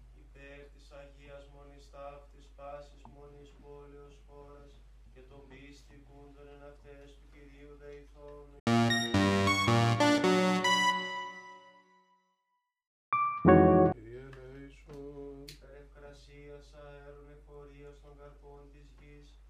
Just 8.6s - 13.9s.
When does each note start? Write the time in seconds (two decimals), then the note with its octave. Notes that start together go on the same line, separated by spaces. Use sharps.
8.67 A#2
8.90 A#6
9.14 G2
9.47 C#6
9.68 A#2
10.00 D4
10.24 F#3
10.64 B5
13.13 D6
13.45 F2 E3 G#3 D#4 F#4 C#5